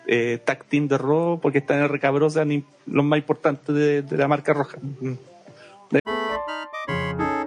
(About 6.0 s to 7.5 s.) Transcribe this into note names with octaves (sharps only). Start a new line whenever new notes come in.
A3 B3 G#4 B5
D5 A5 C6
D#4 B5 F6
D#5 D6
F2 C#3 C#4 C#5 B5 C6
C#4 D#4 G#4 A4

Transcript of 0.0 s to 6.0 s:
eh, tag team de Raw, porque están en sean im- los más importantes de, de la marca roja. De